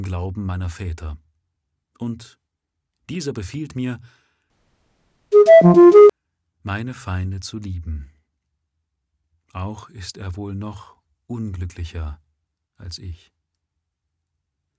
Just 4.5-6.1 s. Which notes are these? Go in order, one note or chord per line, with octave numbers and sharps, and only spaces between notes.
G#4
E5
F3
F4
G#4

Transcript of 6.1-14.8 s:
meine Feinde zu lieben. Auch ist er wohl noch unglücklicher als ich.